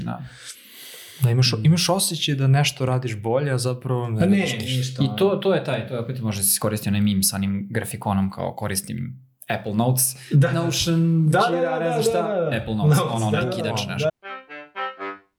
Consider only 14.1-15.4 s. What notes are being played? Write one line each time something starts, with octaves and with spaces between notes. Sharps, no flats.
G3 C4
D3
G3 C4
G2